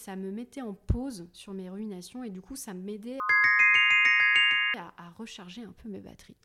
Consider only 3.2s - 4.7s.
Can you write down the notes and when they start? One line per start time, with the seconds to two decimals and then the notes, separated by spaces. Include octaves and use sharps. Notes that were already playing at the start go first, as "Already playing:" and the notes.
Already playing: C6 D#6 F#6
3.29 G#6 C7
3.44 A#6 C#7
3.59 C7 D#7
3.74 C#7 F7
3.91 C7 D#7
4.05 A#6 C#7
4.20 G#6 C7
4.36 C#7 F7
4.51 C#7 F7